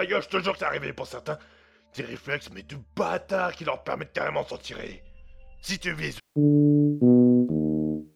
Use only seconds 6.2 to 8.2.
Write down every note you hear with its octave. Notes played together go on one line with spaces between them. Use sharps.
D3
B2
D#2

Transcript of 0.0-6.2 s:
ma gueule, je te jure que c'est arrivé pour certains. Des réflexes, mais de bâtards qui leur permettent carrément de s'en tirer. Si tu vises